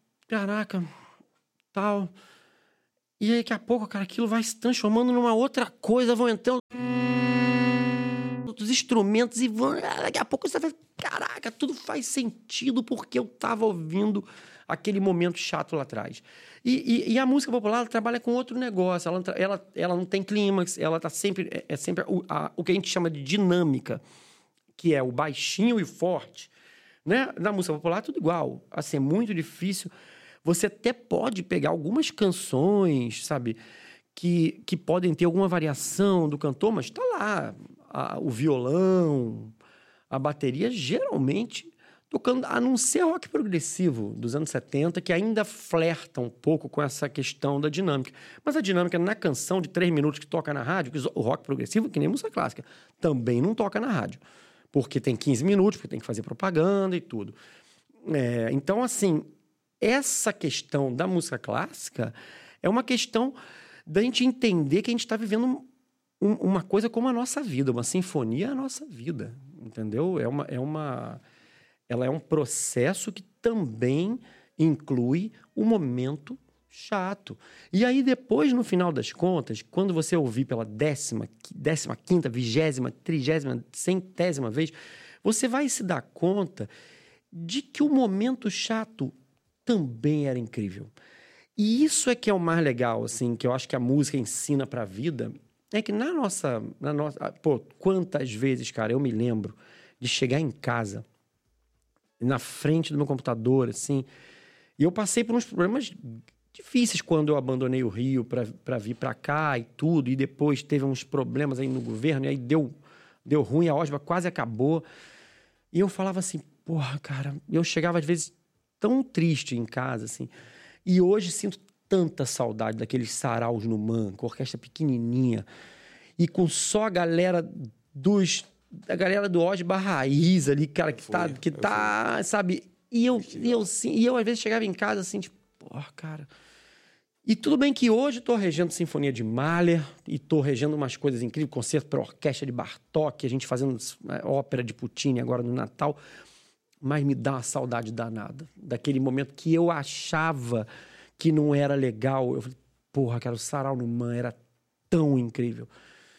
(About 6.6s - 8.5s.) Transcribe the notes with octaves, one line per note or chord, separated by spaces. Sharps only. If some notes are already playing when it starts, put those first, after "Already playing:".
C3 B3